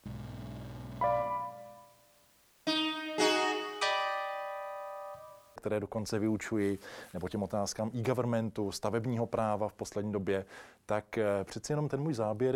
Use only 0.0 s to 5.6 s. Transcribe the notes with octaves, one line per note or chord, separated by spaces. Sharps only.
B1 G#2
D5 F5 B5
D#4
D#4 F#4 G#4
D5 D#5 G5 B5 D6 D#6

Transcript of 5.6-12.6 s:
které dokonce vyučuji, nebo těm otázkám e-governmentu, stavebního práva v poslední době, tak eh, přeci jenom ten můj záběr